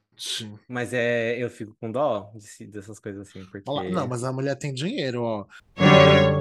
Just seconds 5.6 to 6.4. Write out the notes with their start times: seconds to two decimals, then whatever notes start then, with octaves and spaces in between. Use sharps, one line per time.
5.78 F#2 D3 G3 C#5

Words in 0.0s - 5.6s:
Gente. Mas é, eu fico com dó de- dessas coisas assim, porque... Olha lá. Não, mas a mulher tem dinheiro, ó.